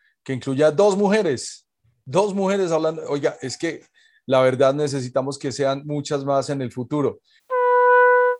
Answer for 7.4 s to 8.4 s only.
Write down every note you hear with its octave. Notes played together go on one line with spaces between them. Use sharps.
B4